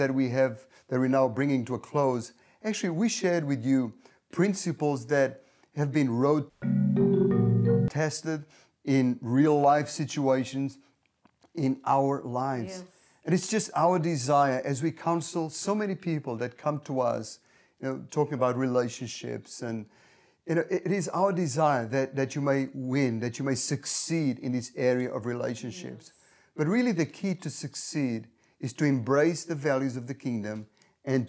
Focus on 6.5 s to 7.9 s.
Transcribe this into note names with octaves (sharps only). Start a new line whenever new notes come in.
C#3 G3 A#3
B2 F#3 A#3 G4
F#4
A#2 F#3 A#3
C#3 F#3 A#3 A#4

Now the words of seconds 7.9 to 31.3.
tested in real life situations in our lives. Yes. And it's just our desire as we counsel so many people that come to us, you know, talking about relationships and you know, it is our desire that, that you may win, that you may succeed in this area of relationships. Yes. But really the key to succeed is to embrace the values of the kingdom and